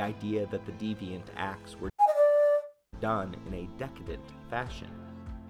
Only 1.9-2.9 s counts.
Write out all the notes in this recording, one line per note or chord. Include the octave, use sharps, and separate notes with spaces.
G#5
D#5
D5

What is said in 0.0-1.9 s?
idea that the deviant acts were